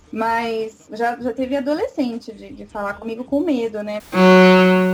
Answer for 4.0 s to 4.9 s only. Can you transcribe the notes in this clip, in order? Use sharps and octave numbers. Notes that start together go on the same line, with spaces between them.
F#3